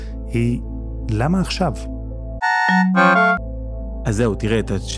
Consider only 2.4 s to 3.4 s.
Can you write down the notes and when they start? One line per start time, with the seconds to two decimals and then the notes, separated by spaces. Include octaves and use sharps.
2.42 F#5 A5 A#5
2.69 F#3
2.96 F3 C#4 G5 C#6
3.15 A3 F5 C#6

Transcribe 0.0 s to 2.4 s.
היא למה עכשיו?